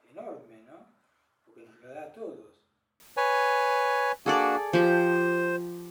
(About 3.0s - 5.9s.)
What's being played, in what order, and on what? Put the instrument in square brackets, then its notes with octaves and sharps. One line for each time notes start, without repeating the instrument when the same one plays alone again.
[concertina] B4 C#5 G#5
[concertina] A#3 D4 F#4 [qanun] G#4 A4 D5
[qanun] F3 G4 [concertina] C5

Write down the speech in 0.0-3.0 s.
enorme, ¿no? Porque nos la da a todos.